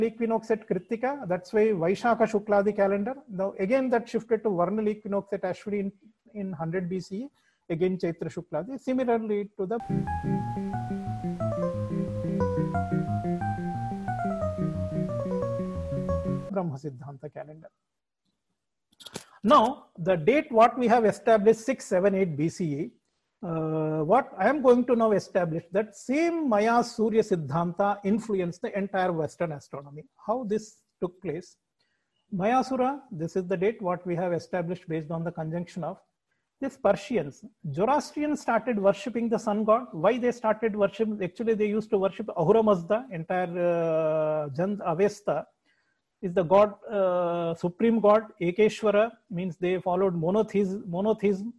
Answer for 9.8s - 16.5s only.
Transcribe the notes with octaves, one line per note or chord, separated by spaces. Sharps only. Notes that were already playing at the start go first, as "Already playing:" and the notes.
Already playing: G5
C#3 E3 G3
E2 G#5
C#3 E3 G3
A#2
G3
A#2 F#5
G3
A2
F3
A2 E5
D5
F3
C5
G#2
E3 G3
G#2
E3 G3
F#2 B4
D#3 F#3
F#2 F5
D#3 F#3
G#2
F3
G#2 G5
F3
A#2
G3
A#2 F#5
F5
G3
E5
F#2 D#5
D#3 F#3
F#2
D#3 F#3
A#2 D5
C#5
F#3
B4
A#2 C#5
F#3
E2
C#3
F#3
E2 C#5
C#3 F#3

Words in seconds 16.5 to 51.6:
Brahma Siddhanta calendar. Now the date what we have established 678 BCE. Uh, what I am going to now establish that same Maya Surya Siddhanta influenced the entire Western astronomy. How this took place Mayasura, this is the date what we have established based on the conjunction of this Persians. Zoroastrians started worshipping the sun god. Why they started worship? Actually, they used to worship Ahura Mazda, entire uh, Jand Avesta is the god, uh, supreme god. Ekeshwara means they followed monotheism. monotheism.